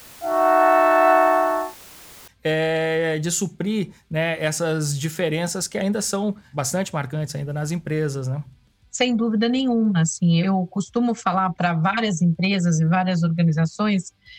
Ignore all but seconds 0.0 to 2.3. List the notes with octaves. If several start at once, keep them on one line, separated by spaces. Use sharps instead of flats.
D#4 F#4 E5 F#5 A5